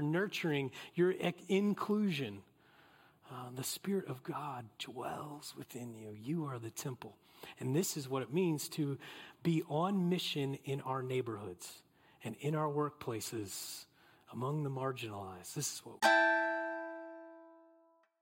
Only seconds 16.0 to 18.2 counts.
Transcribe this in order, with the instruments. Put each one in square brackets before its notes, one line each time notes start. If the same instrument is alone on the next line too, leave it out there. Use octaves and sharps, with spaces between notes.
[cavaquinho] E4 G5 A5